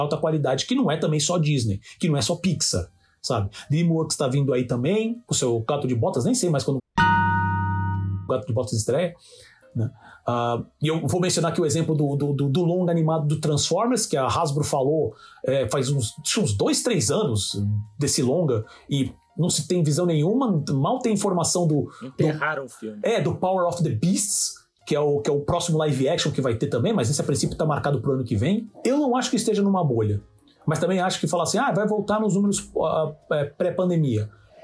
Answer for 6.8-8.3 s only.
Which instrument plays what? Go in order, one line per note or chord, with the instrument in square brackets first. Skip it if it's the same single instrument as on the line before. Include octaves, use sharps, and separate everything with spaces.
[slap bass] G2 E3 F#3 [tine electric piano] A#5 D#6 F#6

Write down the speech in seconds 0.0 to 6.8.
alta qualidade que não é também só Disney, que não é só Pixar, sabe? DreamWorks está vindo aí também, o seu Gato de Botas, nem sei mais quando o